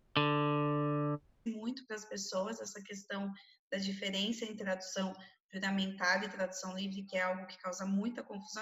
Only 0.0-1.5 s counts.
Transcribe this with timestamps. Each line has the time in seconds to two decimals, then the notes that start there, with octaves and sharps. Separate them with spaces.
0.17 D3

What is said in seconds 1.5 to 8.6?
muito para as pessoas essa questão da diferença em tradução juramentada e tradução livre, que é algo que causa muita confusão.